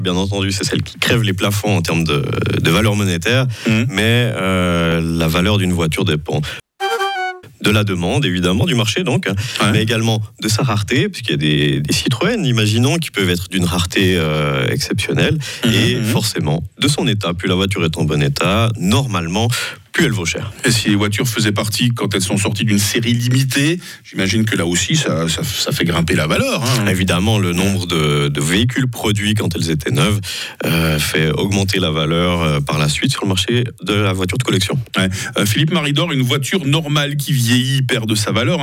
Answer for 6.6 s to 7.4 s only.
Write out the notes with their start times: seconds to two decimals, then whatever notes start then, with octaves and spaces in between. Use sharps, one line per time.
6.80 G4 G5
6.90 A#4
6.98 G4 G5
7.15 F#4 F#5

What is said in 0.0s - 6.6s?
Bien entendu, c'est celles qui crèvent les plafonds en termes de, de valeur monétaire. Mhm. Mais euh, la valeur d'une voiture dépend